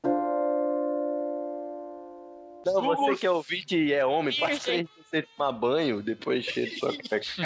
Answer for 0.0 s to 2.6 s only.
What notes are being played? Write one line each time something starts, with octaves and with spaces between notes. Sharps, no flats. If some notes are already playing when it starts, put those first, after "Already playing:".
D4 F4 C5